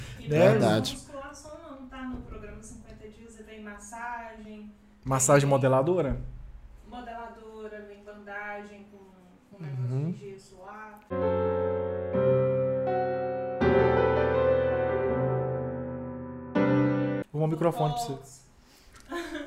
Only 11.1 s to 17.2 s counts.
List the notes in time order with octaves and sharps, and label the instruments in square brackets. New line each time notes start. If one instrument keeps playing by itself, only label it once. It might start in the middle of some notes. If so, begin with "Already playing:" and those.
Already playing: [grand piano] F#2 F#3 C4 C5
A4
C3 G3 C4
F#4
E2 B2 F#3 C4 G4
A4
B4
D5
C5
F#4
G4
E2 C3 F#3 B3 A4
C3 G3 D4 B4